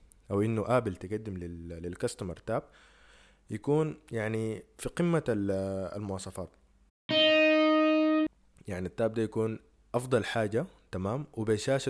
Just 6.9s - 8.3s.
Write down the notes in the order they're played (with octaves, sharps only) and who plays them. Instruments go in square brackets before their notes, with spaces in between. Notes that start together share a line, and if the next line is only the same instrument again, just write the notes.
[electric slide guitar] D#4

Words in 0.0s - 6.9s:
أو إنه Apple تقدم لل customer tab يكون يعني في قمة المواصفات.